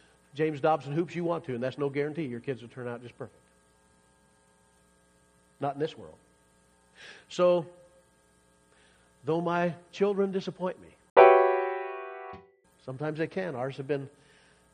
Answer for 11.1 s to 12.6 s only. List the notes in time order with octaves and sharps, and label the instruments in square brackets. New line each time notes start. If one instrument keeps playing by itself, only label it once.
[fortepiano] F#4 G4 B4 C#5 E5 G5